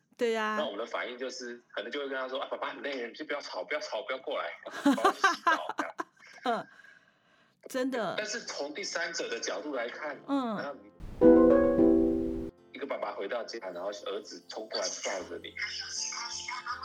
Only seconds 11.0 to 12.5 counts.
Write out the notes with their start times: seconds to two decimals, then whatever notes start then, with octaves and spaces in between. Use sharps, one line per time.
11.21 B3 E4 G4 B4
11.36 C5
11.50 C#5
11.64 C#5
11.78 B3 E4 G4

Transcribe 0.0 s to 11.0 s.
对呀。那我们的反应就是，可能就会跟他说啊，爸爸很累，你就不要吵，不要吵，不要过来， 帮我洗澡这样。嗯，真的。但是从第三者的角度来看，嗯，然后